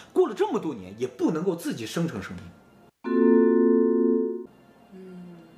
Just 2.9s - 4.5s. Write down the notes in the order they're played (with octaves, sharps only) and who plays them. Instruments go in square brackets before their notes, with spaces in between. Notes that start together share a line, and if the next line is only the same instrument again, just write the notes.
[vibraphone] A#3 C4 F4 F#4 A4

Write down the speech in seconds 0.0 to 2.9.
过了这么多年也不能够自己生成生命。